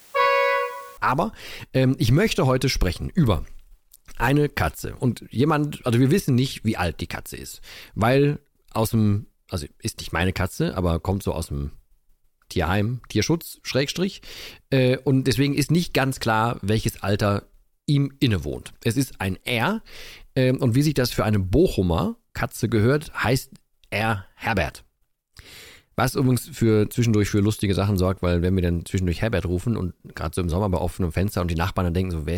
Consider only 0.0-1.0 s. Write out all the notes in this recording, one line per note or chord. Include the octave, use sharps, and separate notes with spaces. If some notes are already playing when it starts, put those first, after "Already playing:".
B4 C#5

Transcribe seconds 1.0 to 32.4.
Aber ähm, ich möchte heute sprechen über eine Katze. Und jemand, also wir wissen nicht, wie alt die Katze ist. Weil aus dem, also ist nicht meine Katze, aber kommt so aus dem Tierheim, Tierschutz, Schrägstrich. Äh, und deswegen ist nicht ganz klar, welches Alter ihm innewohnt. Es ist ein R. Äh, und wie sich das für eine Bochumer Katze gehört, heißt er Herbert. Was übrigens für zwischendurch für lustige Sachen sorgt, weil wenn wir dann zwischendurch Herbert rufen und gerade so im Sommer bei offenem Fenster und die Nachbarn dann denken so, wer